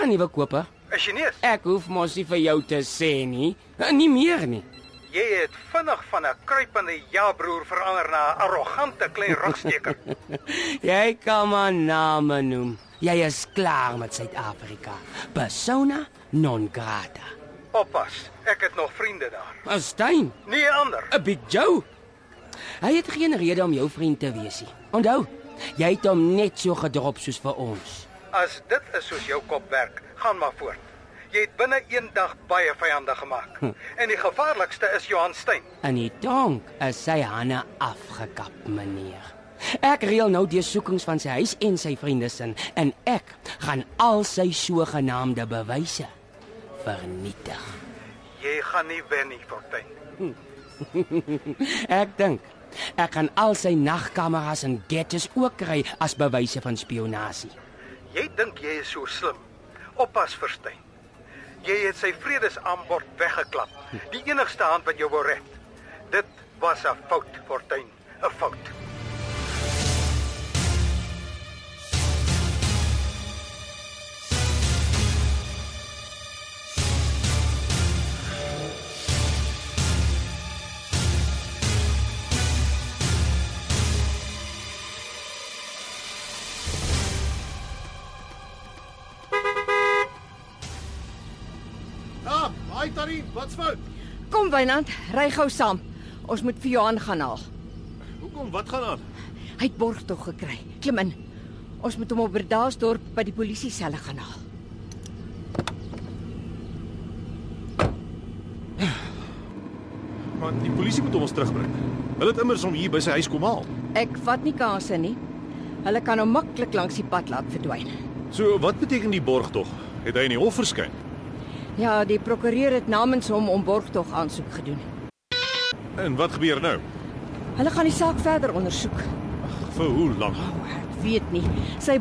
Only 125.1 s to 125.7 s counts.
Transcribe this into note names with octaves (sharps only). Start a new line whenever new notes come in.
B4
C5
B4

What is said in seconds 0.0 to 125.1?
'n nuwe koper. 'n Chinees. Ek hoef mos nie vir jou te sê nie. Nie meer nie. Jy het vinnig van 'n kruipende ja-broer verander na 'n arrogante klein rugsteker. Jy kan maar name noem. Jy is klaar met Suid-Afrika. Persona non grata. Oppas, ek het nog vriende daar. 'n Stein, Nie 'n ander. 'n Big Joe. Hy het geen rede om jou vriend te wees nie. Onthou, jy het hom net so gedrop soos vir ons. As dit is soos jou kop werk, gaan maar voort. Jy het binne een dag baie vyande gemaak. En die gevaarlikste is Johan Steyn. In die donk is sy hande afgekap, meneer. Ek reël nou deursoekings van sy huis en sy vriendesin en ek gaan al sy sogenaamde bewyse vernietig. Jy gaan nie wen nie, Fortuin. Ek dink ek gaan al sy nagkameras en gadgets ook kry as bewyse van spionasie. Jy dink jy is so slim. Oppas vir Steyn. Jy het sy vredesaanbod weggeklap. Die enigste hand wat jou wou red. Dit was 'n fout, Fortuin, 'n fout. Kom Wynand, ry gou saam. Ons moet vir Johan gaan haal. Hoekom? Wat gaan aan? Hy het borgtog gekry. Klim in. Ons moet hom op Berdaalsdorp by die polisie selle gaan haal. Maar die polisie moet ons terugbring. Hulle het immers hom hier by sy huis kom haal. Ek vat nie kansse nie. Hulle kan hom maklik langs die pad laat verdwyn. So, wat beteken die borg tog? Het hy in die hof verskyn? Ja, die prokureur het namens hom om borgtog aansoek gedoen.